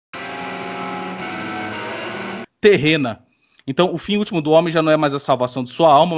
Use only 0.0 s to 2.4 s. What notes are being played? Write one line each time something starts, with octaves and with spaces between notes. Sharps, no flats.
F#3 C4 C#4 F4 G4
G#2 A3 B3 E4 F#5
G#3 B3 D#4 G4 G#4 A#5
F4 G4 G#4 B4 C#5 E5
G3 A3 A#3 F4 F#4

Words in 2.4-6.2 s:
terrena. Então, o fim último do homem já não é mais a salvação de sua alma,